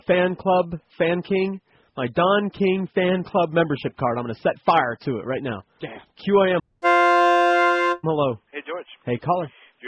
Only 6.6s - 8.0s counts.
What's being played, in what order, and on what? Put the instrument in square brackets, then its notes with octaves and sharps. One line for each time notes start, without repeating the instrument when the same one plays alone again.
[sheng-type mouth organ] F4 C5 F5